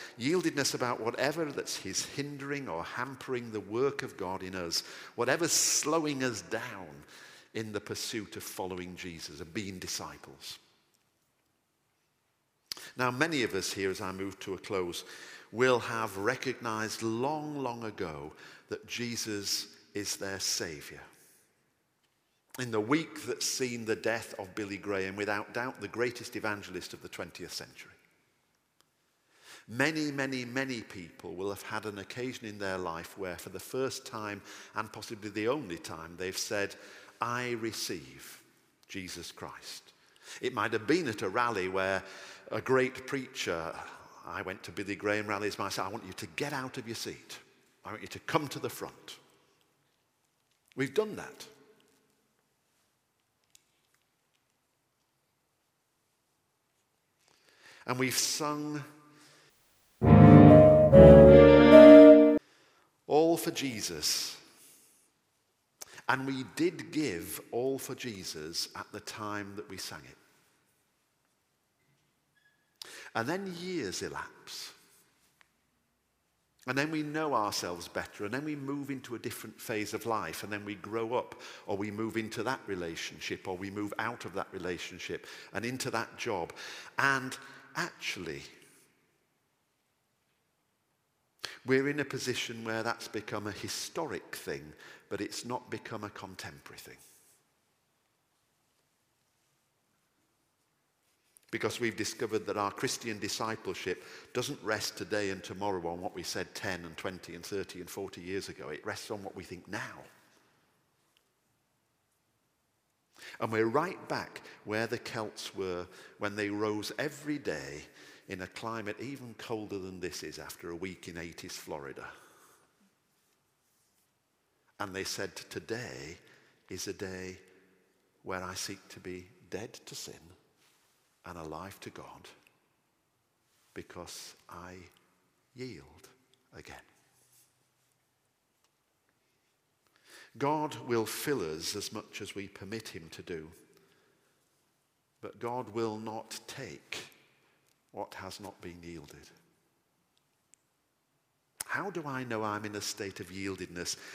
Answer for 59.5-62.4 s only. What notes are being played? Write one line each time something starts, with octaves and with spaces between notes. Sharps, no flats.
D#2 G#2 D3
D#5
D2 C#3 E3 C#5
A#3 D4
D#5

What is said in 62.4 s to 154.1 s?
all for Jesus. And we did give all for Jesus at the time that we sang it. And then years elapse. And then we know ourselves better, and then we move into a different phase of life, and then we grow up, or we move into that relationship, or we move out of that relationship and into that job. And actually, we're in a position where that's become a historic thing, but it's not become a contemporary thing. Because we've discovered that our Christian discipleship doesn't rest today and tomorrow on what we said 10 and 20 and 30 and 40 years ago. It rests on what we think now. And we're right back where the Celts were when they rose every day in a climate even colder than this is after a week in 80s Florida. And they said, Today is a day where I seek to be dead to sin and alive to God because I yield again. God will fill us as much as we permit Him to do, but God will not take what has not been yielded. How do I know I'm in a state of yieldedness?